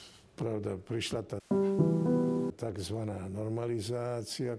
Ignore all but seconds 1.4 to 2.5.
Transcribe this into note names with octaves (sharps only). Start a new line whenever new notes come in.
G3
E3
B3